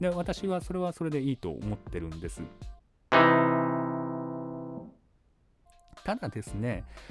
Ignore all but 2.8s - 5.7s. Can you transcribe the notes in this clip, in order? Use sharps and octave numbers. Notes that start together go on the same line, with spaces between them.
C3 E3 D#4